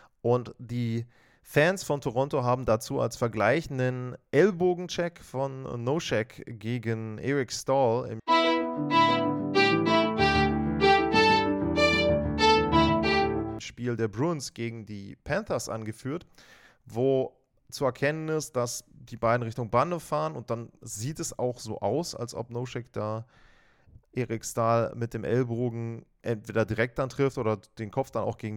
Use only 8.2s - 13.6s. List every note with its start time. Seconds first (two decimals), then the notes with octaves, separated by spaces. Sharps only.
8.29 B3 E4
8.44 B4
8.60 B3
8.76 D3
8.92 A2 E4
9.08 B3
9.24 D3
9.40 G3
9.55 A2 G4
9.71 E3
9.87 A3 E4
10.03 A3
10.19 D2 G4
10.35 D2
10.50 E4
10.66 E3
10.81 G4 A4
10.98 E4
11.14 G2 A4
11.29 G3
11.46 D4
11.61 E2
11.77 A4 D5
11.93 G3
12.08 D2
12.24 D2
12.40 B3 A4
12.56 E2
12.72 D2 E4
12.88 D2
13.04 G4 A4
13.20 A2
13.35 E4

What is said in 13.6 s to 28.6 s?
Spiel der Bruins gegen die Panthers angeführt, wo zu erkennen ist, dass die beiden Richtung Bande fahren und dann sieht es auch so aus, als ob Noshek da Erik Stahl mit dem Ellbogen entweder direkt dann trifft oder den Kopf dann auch gegen